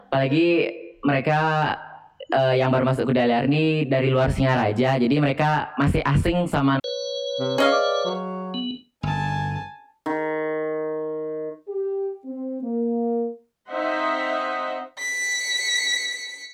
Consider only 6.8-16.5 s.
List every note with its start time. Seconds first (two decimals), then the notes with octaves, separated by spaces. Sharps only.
6.84 B4 C#5
7.39 C3
7.58 C#4 G#4 D#5 F5
7.72 D5
8.05 F#3
8.54 B3
9.03 G1 G#5 A5
10.06 D#3
11.69 G4
12.25 C4
12.62 A#3
13.70 C4 D#4 C5 D#5 E5 F#5
14.98 B6 C#7